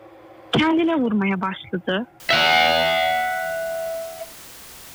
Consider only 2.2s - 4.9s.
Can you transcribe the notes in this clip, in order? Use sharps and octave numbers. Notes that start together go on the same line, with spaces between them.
E5 F#5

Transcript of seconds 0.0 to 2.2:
kendine vurmaya başladı.